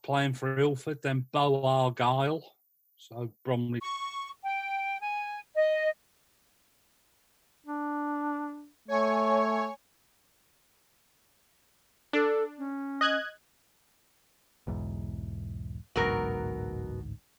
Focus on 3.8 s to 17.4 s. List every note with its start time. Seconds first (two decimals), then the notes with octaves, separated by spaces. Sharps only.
3.81 C#6
4.43 G5
5.00 G#5
5.56 D#5
7.66 D4
8.88 A3 C#5 G#5 C#6
12.13 D4 A4
12.58 C#4
13.01 D#5 F#6 G#6
14.67 B1 E2 G#2
15.96 A1 D2 G#2 B2 F#3 A#4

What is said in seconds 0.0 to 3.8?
playing for Ilford, then Bo Argyle, so Bromley